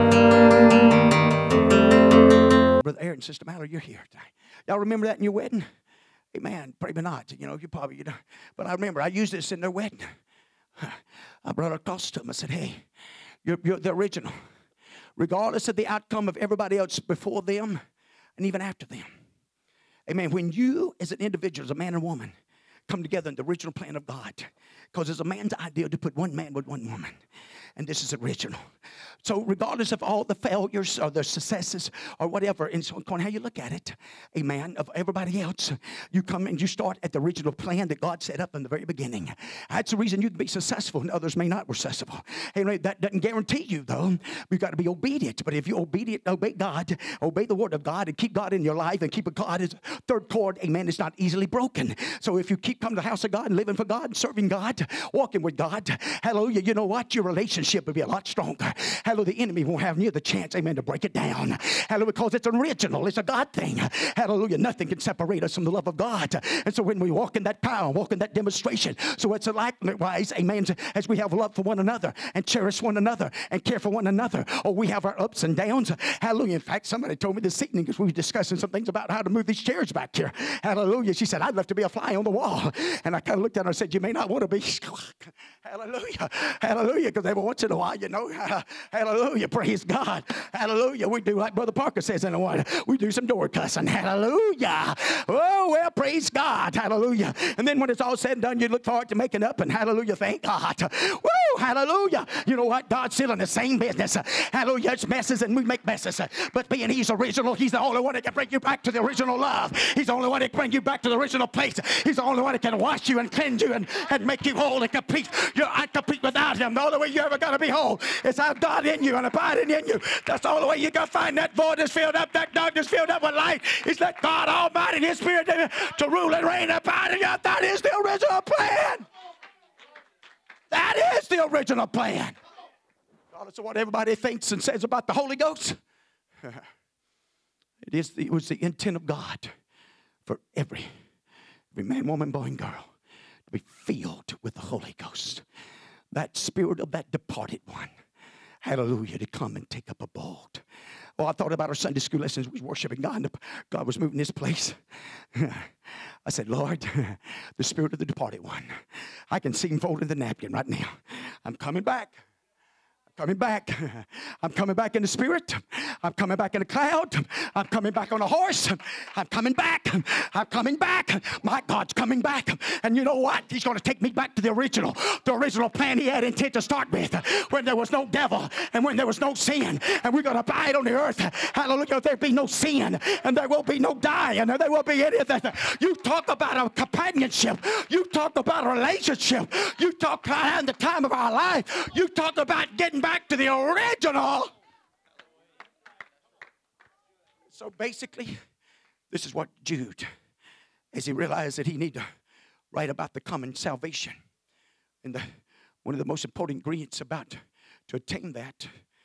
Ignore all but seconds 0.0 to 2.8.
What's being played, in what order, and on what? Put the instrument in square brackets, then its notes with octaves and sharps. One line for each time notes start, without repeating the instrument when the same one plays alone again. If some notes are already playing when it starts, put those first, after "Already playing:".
Already playing: [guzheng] G2 D#3 [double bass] A#3
[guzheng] G3
D4
D4
G3
D#3
D#3
D#3
[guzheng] F2 [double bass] A3
[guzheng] G3
C4
F2
C4
C4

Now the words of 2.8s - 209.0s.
Brother Aaron, Sister Mallory, you're here. Y'all remember that in your wedding? Amen. Probably not. You know, you probably, you know. But I remember I used this in their wedding. I brought to them. I said, hey, you're, you're the original. Regardless of the outcome of everybody else before them and even after them. Amen. When you, as an individual, as a man and woman, come together in the original plan of God, because it's a man's idea to put one man with one woman and this is original. So, regardless of all the failures or the successes or whatever, and so on, how you look at it, a man of everybody else, you come and you start at the original plan that God set up in the very beginning. That's the reason you can be successful and others may not be successful. Anyway, that doesn't guarantee you, though. You've got to be obedient. But if you're obedient, obey God, obey the word of God, and keep God in your life and keep a God as third chord, amen, is not easily broken. So, if you keep coming to the house of God and living for God, serving God, walking with God, hallelujah, you know what? Your relationship relationship will be a lot stronger. Hallelujah. The enemy won't have near the chance, amen, to break it down. Hallelujah. Because it's original. It's a God thing. Hallelujah. Nothing can separate us from the love of God. And so when we walk in that power, walk in that demonstration, so it's a likewise, amen, as we have love for one another and cherish one another and care for one another. Oh, we have our ups and downs. Hallelujah. In fact, somebody told me this evening because we were discussing some things about how to move these chairs back here. Hallelujah. She said, I'd love to be a fly on the wall. And I kind of looked at her and said, You may not want to be. Hallelujah. Hallelujah. Because every once in a while, you know, hallelujah. Praise God. Hallelujah. We do like Brother Parker says in the one, we do some door cussing. Hallelujah. Oh, well, praise God. Hallelujah. And then when it's all said and done, you look forward to making up and hallelujah. Thank God. Woo, hallelujah. You know what? God's still in the same business. Hallelujah. It's messes and we make messes. But being He's original, He's the only one that can bring you back to the original love. He's the only one that can bring you back to the original place. He's the only one that can wash you and cleanse you and, and make you whole and complete. You're incomplete without Him. The only way you're ever going to be whole is have God in you and abiding in you. That's the only way you're going to find that void is filled up, that darkness filled up with light. Is let God Almighty His Spirit to, rule and reign abide in you. That is the original plan. That is the original plan. Regardless of what everybody thinks and says about the Holy Ghost, it, is it was the intent of God for every, every man, woman, boy, and girl be filled with the Holy Ghost. That spirit of that departed one hallelujah, to come and take up a bold. Oh, I thought about our Sunday school lessons. We was worshiping God, and God was moving this place. I said, Lord, the spirit of the departed one. I can see him folding the napkin right now. I'm coming back coming back. I'm coming back in the spirit. I'm coming back in a cloud. I'm coming back on a horse. I'm coming back. I'm coming back. My God's coming back. And you know what? He's going to take me back to the original, the original plan he had intent to start with, when there was no devil and when there was no sin. And we're going to abide on the earth. Hallelujah. There be no sin and there will be no dying and there will be anything. You talk about a companionship. You talk about a relationship. You talk about the time of our life. You talk about getting back to the original. So basically, this is what Jude, as he realized that he needed to write about the common salvation. And the, one of the most important ingredients about to attain that,